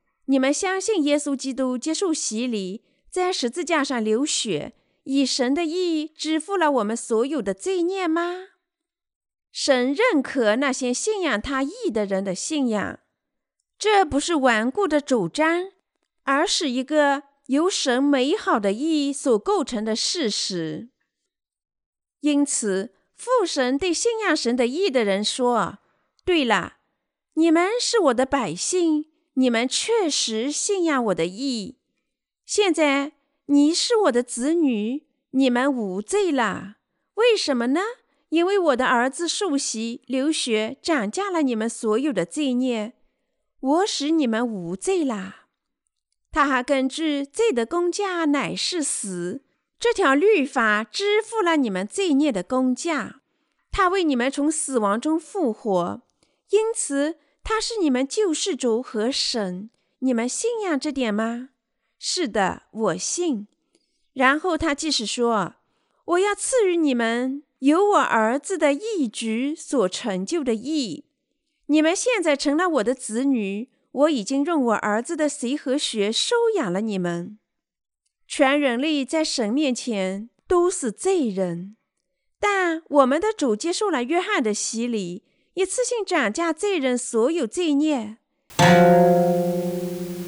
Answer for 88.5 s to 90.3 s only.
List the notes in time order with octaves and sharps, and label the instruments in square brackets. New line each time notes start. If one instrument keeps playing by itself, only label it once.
[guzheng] F3 F#3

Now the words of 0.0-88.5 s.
你们相信耶稣基督接受洗礼，在十字架上流血，以神的义支付了我们所有的罪孽吗？神认可那些信仰他义的人的信仰，这不是顽固的主张，而是一个由神美好的义所构成的事实。因此，父神对信仰神的意的人说：“对了，你们是我的百姓。”你们确实信仰我的意，现在你是我的子女，你们无罪了。为什么呢？因为我的儿子受洗流血，斩价了你们所有的罪孽，我使你们无罪了。他还根据罪的工价乃是死，这条律法支付了你们罪孽的工价。他为你们从死亡中复活，因此。他是你们救世主和神，你们信仰这点吗？是的，我信。然后他继续说：“我要赐予你们由我儿子的义举所成就的义。你们现在成了我的子女，我已经用我儿子的血和血收养了你们。全人类在神面前都是罪人，但我们的主接受了约翰的洗礼。”一次性斩价罪人所有罪孽，